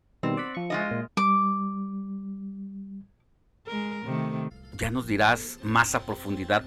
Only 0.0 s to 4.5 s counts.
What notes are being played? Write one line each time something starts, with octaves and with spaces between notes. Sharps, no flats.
B2 D#3 G3 C4
D5 F#5 B5
F3 C#6
G#3 F4 D#5
A#2
G3 D6
G#3 A#4
C3 D#3 A3